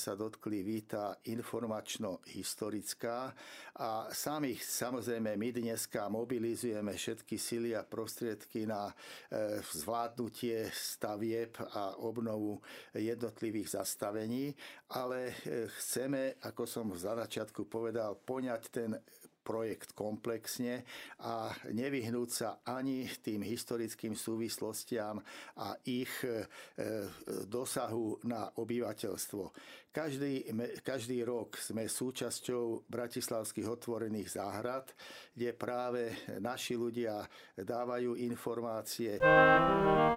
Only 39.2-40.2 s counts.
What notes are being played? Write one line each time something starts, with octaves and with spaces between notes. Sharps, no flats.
D#3 C5
C4
E3
G3
D#3
A#3